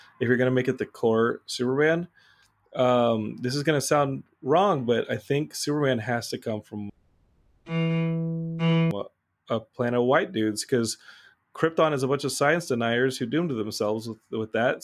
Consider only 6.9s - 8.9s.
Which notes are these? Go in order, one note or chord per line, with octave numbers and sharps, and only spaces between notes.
E3
E3